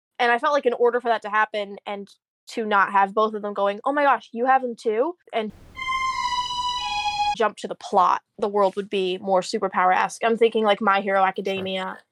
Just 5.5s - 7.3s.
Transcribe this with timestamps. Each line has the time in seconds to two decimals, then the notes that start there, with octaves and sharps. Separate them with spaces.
5.74 C6
6.08 B5
6.43 B5
6.76 G#5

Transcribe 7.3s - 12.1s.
jump to the plot, the world would be more superpower esque. I'm thinking like My Hero Academia.